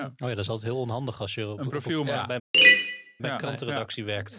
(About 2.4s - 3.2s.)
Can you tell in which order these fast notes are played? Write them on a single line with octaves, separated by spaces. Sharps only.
F7 F#7 D#7 B6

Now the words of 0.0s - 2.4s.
Ja. Oh ja, dat is altijd heel onhandig als je op, Een profiel op- bij, bij